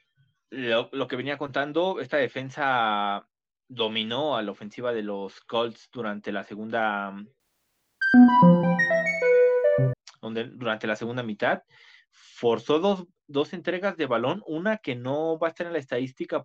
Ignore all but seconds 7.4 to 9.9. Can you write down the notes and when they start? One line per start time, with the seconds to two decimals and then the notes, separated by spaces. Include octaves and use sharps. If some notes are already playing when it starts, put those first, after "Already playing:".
8.01 G6
8.14 B3
8.28 B5
8.42 F3
8.63 G5
8.79 A#6
8.90 E5
9.06 C#7
9.22 B4
9.64 D5
9.78 C3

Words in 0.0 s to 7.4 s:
lo, que venía contando, esta defensa dominó a la ofensiva de los Colts durante la segunda,